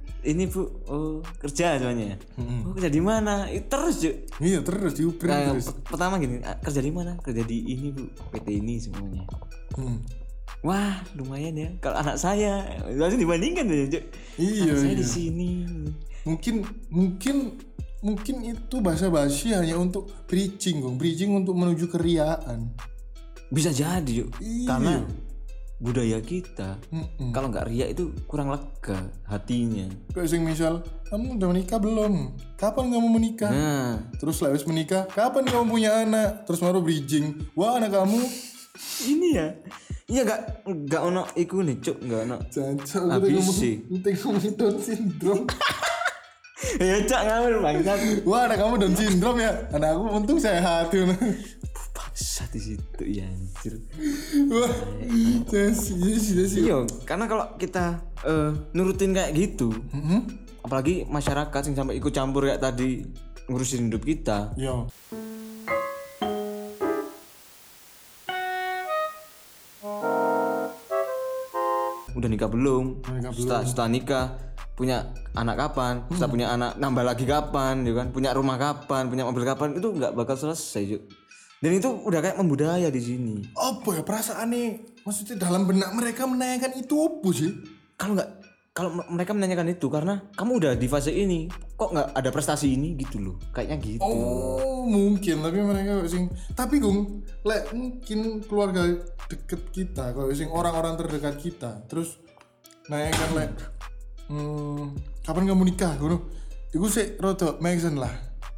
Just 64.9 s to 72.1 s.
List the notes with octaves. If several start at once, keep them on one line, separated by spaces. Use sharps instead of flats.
A3
C#5 C6 D#6 B6 C7
G#3 F#5 G7
D4 E4 G4 G#4
F#4 F#5
D#5
G#3
D#3 A3 B3 C4 D#4 A#4
G4 C#5 E5
C5
F4 G#4 C5 A#5 C6